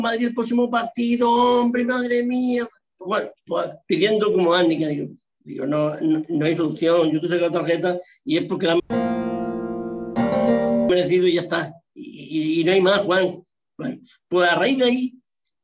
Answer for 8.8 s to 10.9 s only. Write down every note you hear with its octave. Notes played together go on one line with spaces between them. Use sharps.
A2 F3 A#3
D#2 D#3 G3 A#3
A3 C4
A#3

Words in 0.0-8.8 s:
Madrid el próximo partido, hombre, madre mía. Bueno, pues pidiendo como Ánica, digo, digo no, no, hay solución, yo te saco la tarjeta y es porque la han